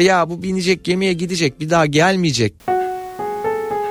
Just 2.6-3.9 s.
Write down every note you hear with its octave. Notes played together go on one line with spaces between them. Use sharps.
F#4
G#4
A4
G#4